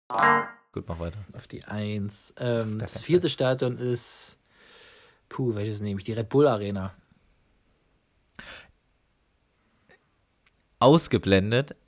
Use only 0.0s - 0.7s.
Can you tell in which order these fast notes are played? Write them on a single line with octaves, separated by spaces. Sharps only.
B2 G2 D3 A#3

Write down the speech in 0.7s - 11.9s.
gut, mach weiter. Auf die Eins. Ähm, das vierte Stadion ist. Puh, welches nehme ich? Die Red Bull Arena. Ausgeblendet